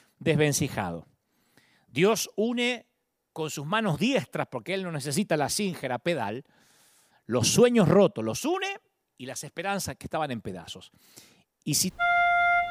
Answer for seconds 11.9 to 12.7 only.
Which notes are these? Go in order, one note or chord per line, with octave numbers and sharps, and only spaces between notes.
F5